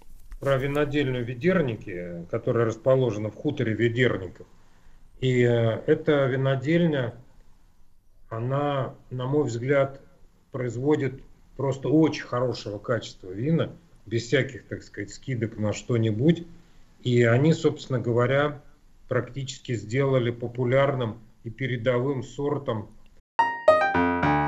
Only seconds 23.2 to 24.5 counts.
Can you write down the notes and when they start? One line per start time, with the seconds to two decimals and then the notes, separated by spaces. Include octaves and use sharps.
23.39 A#5
23.68 D#5
23.81 G5
23.94 F2
24.23 D2